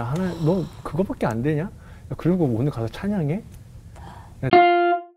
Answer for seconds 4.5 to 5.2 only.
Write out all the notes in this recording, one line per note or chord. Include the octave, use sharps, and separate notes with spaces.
F4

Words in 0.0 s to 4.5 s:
하나, 너 그거밖에 안 되냐? 야, 그리고 오늘 가서 찬양해? 야,